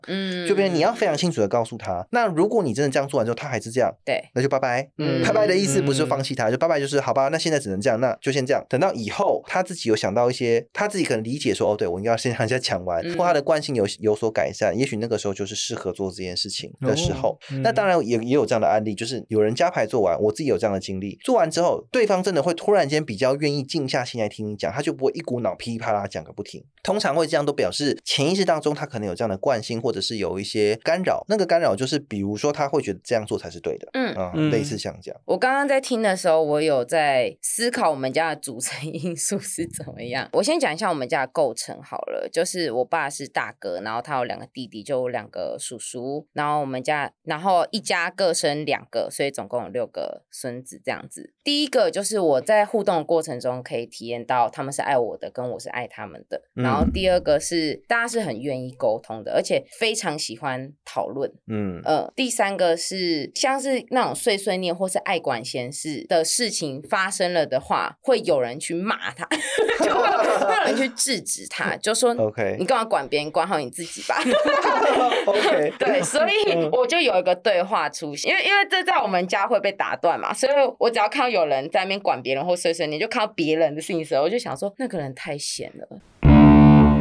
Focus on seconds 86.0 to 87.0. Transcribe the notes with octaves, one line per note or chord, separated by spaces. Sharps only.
D2 D3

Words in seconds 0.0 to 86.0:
嗯就变成你要非常清楚的告诉他，那如果你真的这样做完之后，他还是这样，对，那就拜拜。嗯拜拜的意思不是放弃他，就拜拜就是好吧，那现在只能这样，那就先这样。等到以后他自己有想到一些，他自己可能理解说，哦，对我应该要先让人家讲完，嗯或他的惯性有有所改善，也许那个时候就是适合做这件事情的时候。哦嗯那当然也也有这样的案例，就是有人加牌做完，我自己有这样的经历，做完之后，对方真的会突然间比较愿意静下心来听你讲，他就不会一股脑噼里啪啦讲个不停。通常会这样，都表示潜意识当中他可能有这样的惯性，或者是有一些干扰。那个干扰就是，比如说他会觉得这样做才是对的，嗯啊、嗯类似像这样。我刚刚在听的时候，我有在思考我们家的组成因素是怎么样。我先讲一下我们家的构成好了，就是我爸是大哥，然后他有两个弟弟，就有两个叔叔，然后我们家，然后一家各生两个，所以总共有六个孙子这样子。第一个就是我在互动的过程中可以体验到他们是爱我的，跟我是爱他们的。嗯然后第二个是大家是很愿意沟通的，而且非常喜欢讨论。嗯呃，第三个是像是那种碎碎念或是爱管闲事的事情发生了的话，会有人去骂他，就会会有人去制止他，就说 OK 你干嘛管别人，管好你自己吧。OK，对，所以我就有一个对话出现，因为因为这在我们家会被打断嘛，所以我只要看到有人在那边管别人或碎碎念，就看到别人的事情的时候，我就想说那个人太闲了。